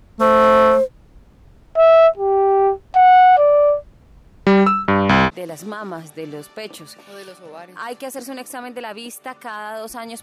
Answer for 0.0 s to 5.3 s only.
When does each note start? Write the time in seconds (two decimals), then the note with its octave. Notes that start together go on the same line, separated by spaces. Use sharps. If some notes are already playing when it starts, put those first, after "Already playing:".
0.20 A3 C5
1.77 E5
2.17 G4
2.95 F#5
3.37 D5
4.47 G3
4.66 E6
4.88 G2
5.09 C2